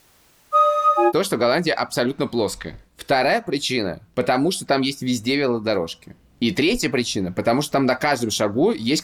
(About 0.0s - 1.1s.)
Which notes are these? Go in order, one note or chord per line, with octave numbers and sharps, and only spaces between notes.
D5 D#6
F4 G#5